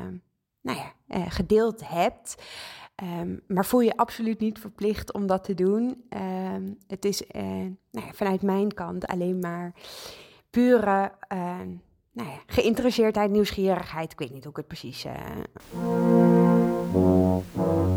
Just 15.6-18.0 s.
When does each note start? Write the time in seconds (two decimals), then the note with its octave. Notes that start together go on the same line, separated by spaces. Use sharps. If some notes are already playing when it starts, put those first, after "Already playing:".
15.72 F3 A#3
16.91 F#2
17.57 F#2 E3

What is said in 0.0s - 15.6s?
nou ja, gedeeld hebt? Maar voel je absoluut niet verplicht om dat te doen. het is uh, nou ja, vanuit mijn kant alleen maar pure nou ja, geïnteresseerdheid, nieuwsgierigheid. Ik weet niet hoe ik het precies uh,